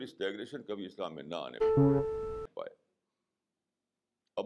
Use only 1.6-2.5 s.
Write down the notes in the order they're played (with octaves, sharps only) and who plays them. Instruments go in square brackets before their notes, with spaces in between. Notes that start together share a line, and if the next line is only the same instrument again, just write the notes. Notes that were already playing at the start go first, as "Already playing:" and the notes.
Already playing: [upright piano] A4
[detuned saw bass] C#3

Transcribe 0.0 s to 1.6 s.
اسٹیگنیشن کبھی اسلام میں نہ آنے